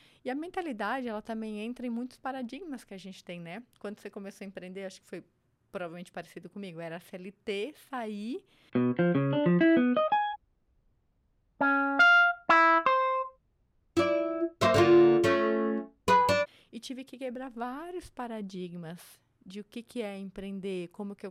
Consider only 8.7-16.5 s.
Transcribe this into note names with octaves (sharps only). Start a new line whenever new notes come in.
B2
F3
C#3
D4
F3
E4
B3
D#5
G#5
C#4
F5
E4
C5
E4 D5
A#3 C5 E5
D3 A#3 F4
A3 C#4
G#4 B4
D4